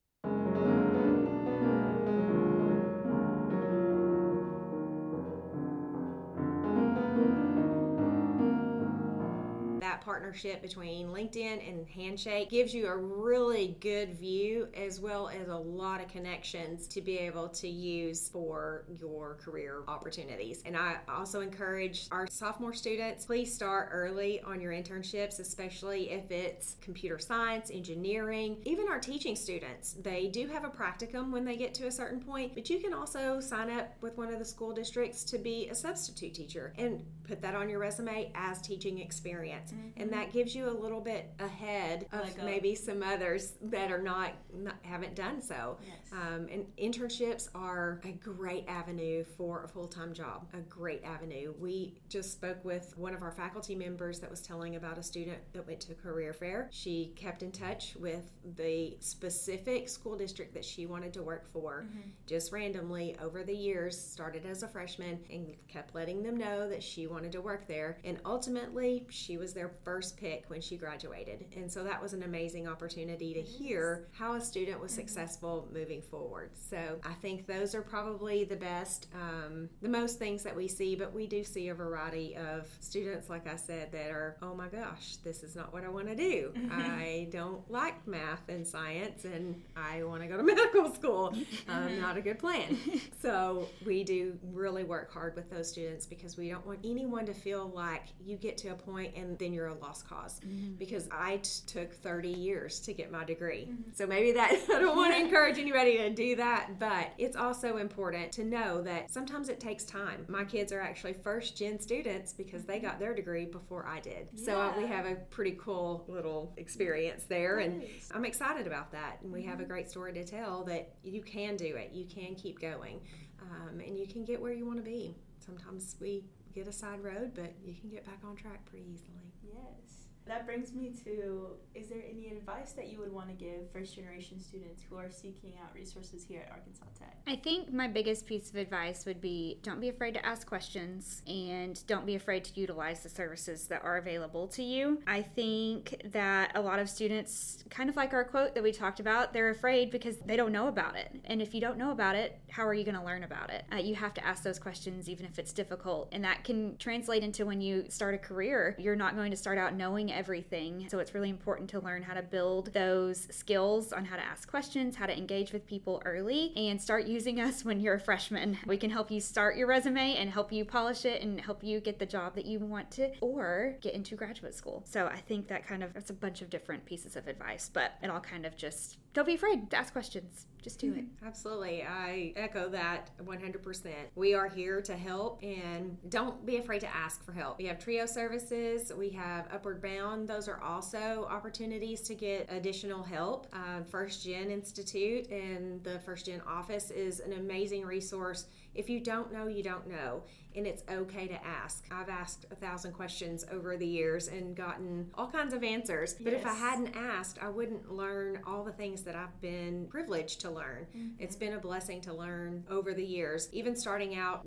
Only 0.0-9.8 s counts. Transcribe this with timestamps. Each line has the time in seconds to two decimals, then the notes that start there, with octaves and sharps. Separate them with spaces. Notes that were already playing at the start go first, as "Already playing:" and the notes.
0.24 F#1 G#3
0.45 F#3
0.55 G#3
0.64 F2 D3 A#3
0.94 B3
1.05 B1 D4
1.26 D4
1.46 B2 B3
1.61 A#3
1.66 G#3
1.86 F1 G#3
2.06 G#3
2.17 F#3
2.28 D#2 D3 F3
2.59 G#3
2.68 F1 F#3
3.05 A#3
3.08 D#2 D3 G#3
3.49 F1 F#3
3.62 F#3
3.70 F3
3.90 D#2 D#3 F#3
4.11 F#3
4.31 D#2 F#3
4.72 D#3
5.12 F1
5.53 F2 D3
5.94 F1
6.34 F2 D3
6.64 G#3
6.75 F#1 A#3
6.96 B3
7.16 F2 D#3 A#3
7.36 D4
7.56 G#1 D#4
7.98 G#2 D#3 D4
8.38 G#1 A#3
8.79 G#2 D#3
9.20 A#1
9.61 A#2